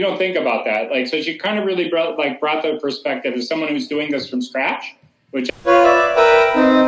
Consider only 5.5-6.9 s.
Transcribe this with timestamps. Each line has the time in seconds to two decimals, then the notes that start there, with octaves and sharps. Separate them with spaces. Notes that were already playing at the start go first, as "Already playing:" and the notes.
5.66 F4 B4 C#5
5.83 D5 E5
6.16 A#4 B4 E5 G5
6.55 C4 D#4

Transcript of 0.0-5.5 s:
don't think about that. Like, so she kind of really brought, like, brought the perspective as someone who's doing this from scratch, which